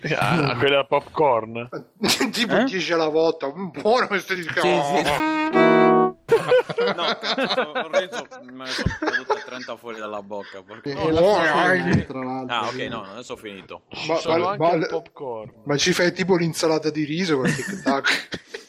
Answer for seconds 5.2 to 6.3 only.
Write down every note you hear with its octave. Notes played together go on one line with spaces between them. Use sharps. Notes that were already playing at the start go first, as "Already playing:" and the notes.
Already playing: D#4
E3 A#3 D#4 E4 F#4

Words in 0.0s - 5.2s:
ah, quella popcorn. tipo eh? dice la volta, buono questo di sì, sì.